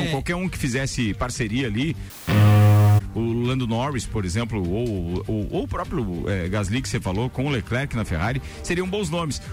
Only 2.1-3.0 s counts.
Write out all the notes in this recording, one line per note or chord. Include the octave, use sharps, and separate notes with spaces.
D#2 G#2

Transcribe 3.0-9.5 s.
o Lando Norris, por exemplo, ou, ou, ou o próprio é, Gasly que você falou, com o Leclerc na Ferrari, seriam bons nomes.